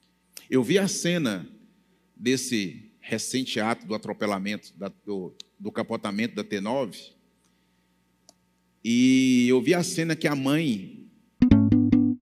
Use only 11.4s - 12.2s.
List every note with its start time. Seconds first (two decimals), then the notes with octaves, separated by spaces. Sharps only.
11.42 B3
11.51 G#2 A3 C#4
11.72 B3 D4
11.92 B3 D4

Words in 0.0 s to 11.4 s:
Eu vi a cena desse recente ato do atropelamento, do, do capotamento da T9, e eu vi a cena que a mãe